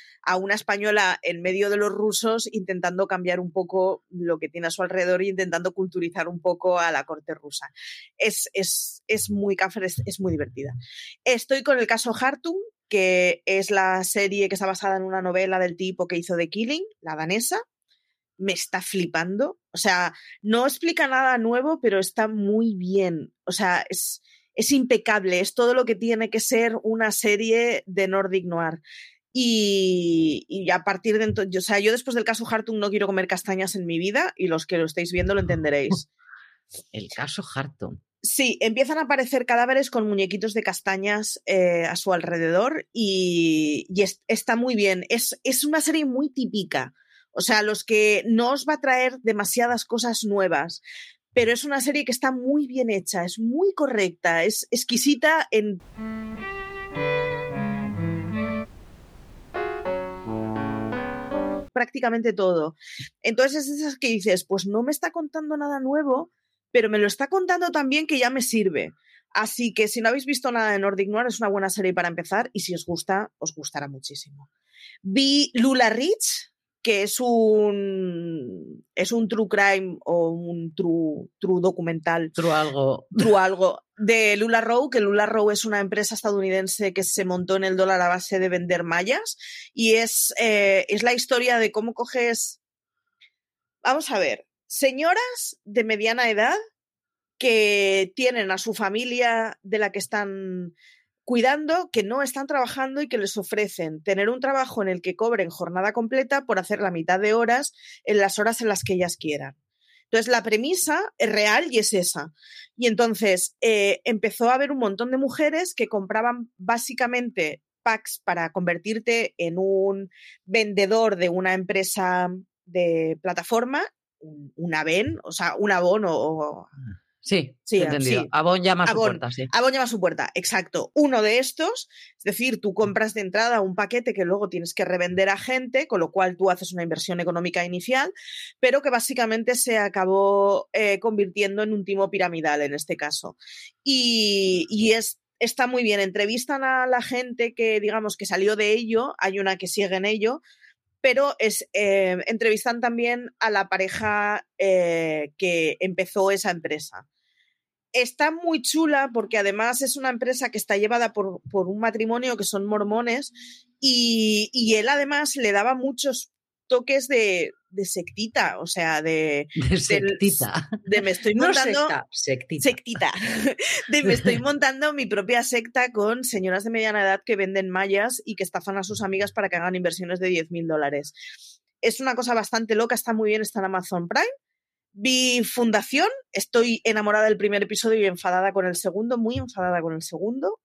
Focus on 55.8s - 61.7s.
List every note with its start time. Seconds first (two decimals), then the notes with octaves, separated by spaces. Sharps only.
55.96 A3
56.39 G4
56.93 D3 B4
57.51 C#3 G#3
57.91 G#2 E3
58.31 A3 D5
59.54 F4 F#4 G#4
59.85 F#3 C#4
60.25 A2
60.56 C#3
60.92 C#2 B3
61.31 G3 B3 C#4 D4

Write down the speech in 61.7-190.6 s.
prácticamente todo. Entonces es esas que dices, pues no me está contando nada nuevo, pero me lo está contando también que ya me sirve. Así que si no habéis visto nada de Nordic es una buena serie para empezar y si os gusta, os gustará muchísimo. Vi Lula Rich, que es un es un true crime o un true, true documental, Otro algo. true algo, de Lula Row, que Lula Row es una empresa estadounidense que se montó en el dólar a base de vender mallas y es, eh, es la historia de cómo coges, vamos a ver, señoras de mediana edad que tienen a su familia de la que están cuidando, que no están trabajando y que les ofrecen tener un trabajo en el que cobren jornada completa por hacer la mitad de horas en las horas en las que ellas quieran. Entonces, la premisa es real y es esa. Y entonces eh, empezó a haber un montón de mujeres que compraban básicamente packs para convertirte en un vendedor de una empresa de plataforma, un, VEN, o sea, un Avon o, o Sí, Sí, entendido. sí. Avon llama a su Avon. puerta, sí. Avon llama a su puerta, exacto. Uno de estos, es decir, tú compras de entrada un paquete que luego tienes que revender a gente, con lo cual tú haces una inversión económica inicial, pero que básicamente se acabó eh, convirtiendo en un timo piramidal en este caso. Y, y es, está muy bien. Entrevistan a la gente que, digamos, que salió de ello, hay una que sigue en ello, pero es, eh, entrevistan también a la pareja eh, que empezó esa empresa está muy chula porque además es una empresa que está llevada por, por un matrimonio que son mormones y, y, él además le daba muchos toques de, de sectita, o sea, de, De sectita. de me estoy No montando secta, sectita. sectita, de me estoy montando mi propia secta con señoras de mediana edad que venden mallas y que estafan a sus amigas para que hagan inversiones de 10 mil dólares. Es una cosa bastante loca, está muy bien, está en Amazon Prime. Vi Fundación, estoy enamorada del primer episodio y enfadada con el segundo, muy enfadada con el segundo.